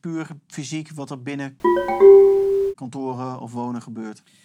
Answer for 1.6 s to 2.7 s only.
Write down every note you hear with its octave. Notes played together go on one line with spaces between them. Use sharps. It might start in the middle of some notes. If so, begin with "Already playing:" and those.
F4
C#5
G5
G4